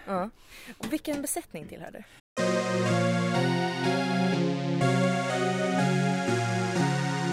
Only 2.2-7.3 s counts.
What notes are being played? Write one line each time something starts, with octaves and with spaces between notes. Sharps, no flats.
A#2 F#3 C5 D#5
A#2 F3 C#5 F5
C3 F3 F#5 A#5
C3 F#3 F5 G#5
C#3 F3
C3 F#3 C#5 F5
C3 F#3 D#5 F#5
C#3 F#3 F5 G#5
A#2 F#3 F5 G#5
C#3 F3 F#5 A#5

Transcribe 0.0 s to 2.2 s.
Ja. Och vilken besättning tillhör